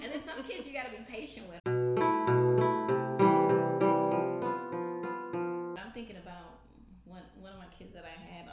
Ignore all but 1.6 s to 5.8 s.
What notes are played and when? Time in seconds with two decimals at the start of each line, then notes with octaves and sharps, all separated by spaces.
1.66 B2
1.97 A3 E4
2.27 B2
2.58 A3 E4
2.88 C3
3.19 E3 G3
3.49 C3
3.80 E3 G3
4.11 F3
4.42 B3 F4
4.72 F3
5.03 B3 F4
5.33 F3